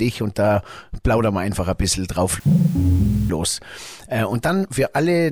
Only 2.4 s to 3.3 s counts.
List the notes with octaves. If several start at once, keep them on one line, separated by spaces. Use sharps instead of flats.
D3 E3 F3 G3
E1 F2 C#4
B1 G#2 G#3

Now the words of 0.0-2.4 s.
ich, und da plaudern wir einfach ein bisschen drauf